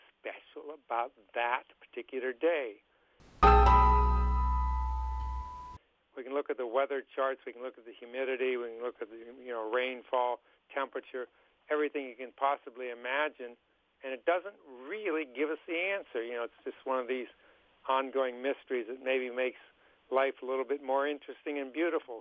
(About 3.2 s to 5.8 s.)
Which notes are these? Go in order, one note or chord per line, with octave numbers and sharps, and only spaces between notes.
B1 G#4 G5 A5 D#6 E6
A5 B5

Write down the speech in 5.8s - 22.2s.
We can look at the weather charts, we can look at the humidity, we can look at the you know rainfall, temperature, everything you can possibly imagine, and it doesn't really give us the answer. You know, it's just one of these ongoing mysteries that maybe makes life a little bit more interesting and beautiful.